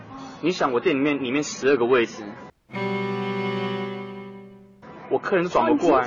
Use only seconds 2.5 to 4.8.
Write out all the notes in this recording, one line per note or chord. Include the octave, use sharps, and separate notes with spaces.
B2 F#3 G3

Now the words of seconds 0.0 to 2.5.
你想我店里面里面十二个位置，